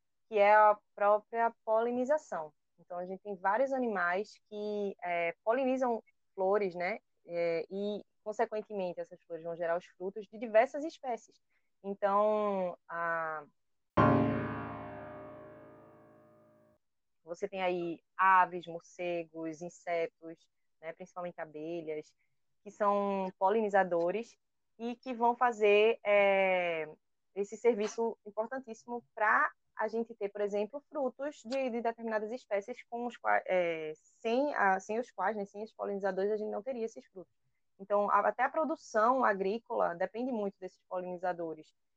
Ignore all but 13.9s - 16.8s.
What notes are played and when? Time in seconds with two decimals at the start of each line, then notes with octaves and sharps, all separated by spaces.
13.97 A1 D#2 C#3 C#4 C6 C#6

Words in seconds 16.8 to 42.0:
você tem aí aves, morcegos, insetos, né, principalmente abelhas, que são polinizadores e que vão fazer é, esse serviço importantíssimo para a gente ter, por exemplo, frutos de, de determinadas espécies com os quais, é, sem, a, sem os quais, né, sem os polinizadores, a gente não teria esses frutos. Então, até a produção agrícola depende muito desses polinizadores.